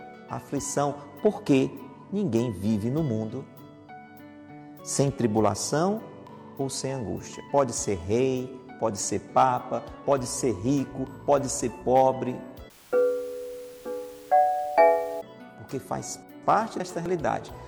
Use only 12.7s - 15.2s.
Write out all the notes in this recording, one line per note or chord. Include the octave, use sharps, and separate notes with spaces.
C#4 G#4 B4
D4 G#4 B4
D5 F#5
D4 G#4 B4 E5 G#5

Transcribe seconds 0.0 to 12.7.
aflição, porque ninguém vive no mundo sem tribulação ou sem angústia. Pode ser rei, pode ser papa, pode ser rico, pode ser pobre,